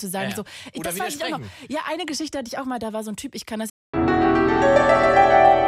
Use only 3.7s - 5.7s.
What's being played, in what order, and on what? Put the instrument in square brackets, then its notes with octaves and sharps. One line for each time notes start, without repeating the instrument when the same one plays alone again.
[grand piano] E1 E2 C#3 E4
F#4
G4
G4
A4
C#5
D5
E5
E5
G5
F#5
G5